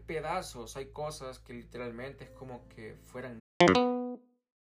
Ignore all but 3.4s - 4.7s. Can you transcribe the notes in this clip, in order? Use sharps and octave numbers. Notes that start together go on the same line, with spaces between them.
F3
F#2
B3